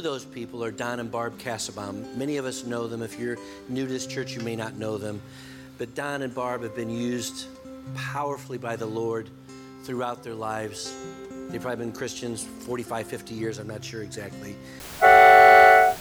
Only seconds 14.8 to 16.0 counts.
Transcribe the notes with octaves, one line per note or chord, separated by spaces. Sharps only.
G4 A4 C#5 E5 F#5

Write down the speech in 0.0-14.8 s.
of those people are Don and Barb Cassabaum. Many of us know them. If you're new to this church, you may not know them. But Don and Barb have been used powerfully by the Lord throughout their lives. They've probably been Christians 45, 50 years, I'm not sure exactly.